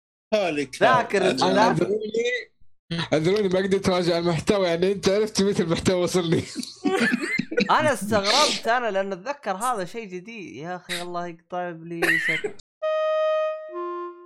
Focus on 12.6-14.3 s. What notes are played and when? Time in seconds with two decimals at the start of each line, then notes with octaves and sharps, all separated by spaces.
12.83 D#5
13.71 F4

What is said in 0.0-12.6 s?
هولي ذاكر اعذروني ما قدرت اراجع المحتوى يعني أنت عرفت متى المحتوى وصلني. أنا استغربت أنا لأن أتذكر هذا شيء جديد. يا أخي الله يقطع لي شك.